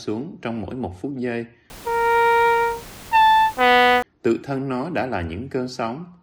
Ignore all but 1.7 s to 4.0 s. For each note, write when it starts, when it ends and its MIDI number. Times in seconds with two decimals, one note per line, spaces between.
1.87 2.78 70
3.13 3.47 81
3.59 4.00 59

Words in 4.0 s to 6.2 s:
Tự thân nó đã là những cơn sóng,